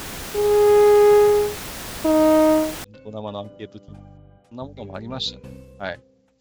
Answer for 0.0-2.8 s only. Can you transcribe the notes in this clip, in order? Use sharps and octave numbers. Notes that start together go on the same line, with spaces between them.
G#4
D#4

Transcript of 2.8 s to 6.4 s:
ニコ生のアンケート機能。こんなものもありましたね。はい。